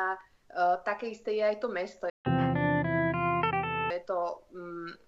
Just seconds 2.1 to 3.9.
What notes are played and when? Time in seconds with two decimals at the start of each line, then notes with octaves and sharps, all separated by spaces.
2.26 E2 C3 F3 C4
2.55 D4
2.84 E4
3.14 F4
3.43 A4
3.53 G4
3.63 A4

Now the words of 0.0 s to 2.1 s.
uh, také isté je aj to mesto.